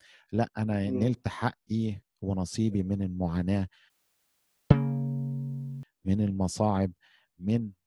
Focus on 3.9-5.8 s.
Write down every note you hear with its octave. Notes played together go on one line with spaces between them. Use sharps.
C#3 A#3